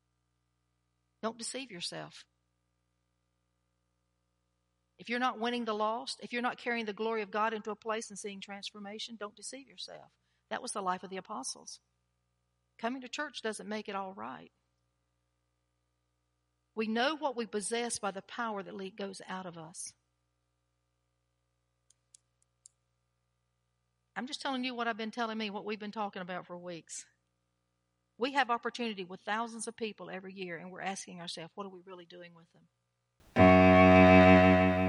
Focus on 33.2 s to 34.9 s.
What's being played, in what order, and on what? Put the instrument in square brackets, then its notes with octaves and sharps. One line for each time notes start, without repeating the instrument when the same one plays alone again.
[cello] F#2